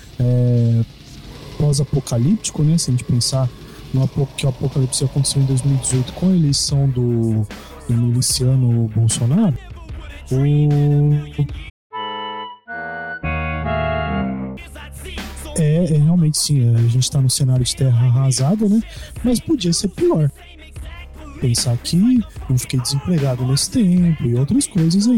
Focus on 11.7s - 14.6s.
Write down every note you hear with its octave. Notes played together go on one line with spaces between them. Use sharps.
G#2 A4 B5
E2 A#3 F#6
D#2 D#3 C#5 F5 F#5 D#7
A2 F#4 G#4 E5 F5
C2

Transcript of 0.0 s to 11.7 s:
é, pós-apocalíptico, né? Se a gente pensar no que o apocalipse aconteceu em 2018 com a eleição do, do miliciano Bolsonaro, o,